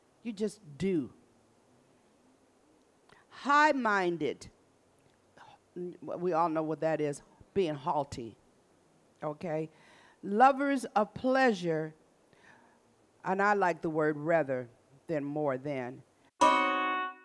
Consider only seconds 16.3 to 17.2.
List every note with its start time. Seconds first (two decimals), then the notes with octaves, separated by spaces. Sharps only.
16.41 C4 D#4 F#4 C#5 B5 D6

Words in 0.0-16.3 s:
you just do. High minded, we all know what that is being haughty. Okay? Lovers of pleasure, and I like the word rather than more than,